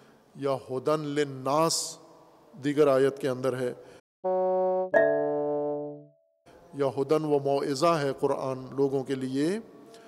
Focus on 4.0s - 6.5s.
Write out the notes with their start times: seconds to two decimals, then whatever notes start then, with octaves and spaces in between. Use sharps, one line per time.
4.25 F#3
4.94 D3 D5 E5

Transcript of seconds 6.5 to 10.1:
یا ہدن و معضہ ہے قرآن لوگوں کے لیے۔